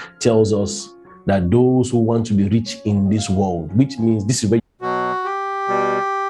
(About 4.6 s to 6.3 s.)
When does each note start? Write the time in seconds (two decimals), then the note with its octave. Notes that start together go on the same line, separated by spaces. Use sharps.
4.81 B2 F#3 F#4
5.25 G4
5.68 B2 G3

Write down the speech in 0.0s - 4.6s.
tells us that those who want to be rich in this world, which means this is where